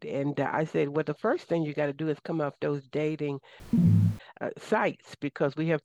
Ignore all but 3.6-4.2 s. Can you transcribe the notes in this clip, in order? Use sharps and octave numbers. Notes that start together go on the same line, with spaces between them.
G#2 E3 F3 A#3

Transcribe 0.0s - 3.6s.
And uh, I said, well, the first thing you got to do is come off those dating